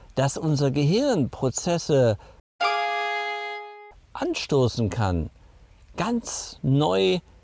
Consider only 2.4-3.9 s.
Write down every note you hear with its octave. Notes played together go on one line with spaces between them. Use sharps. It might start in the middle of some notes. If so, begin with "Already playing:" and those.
G#4 F5 D6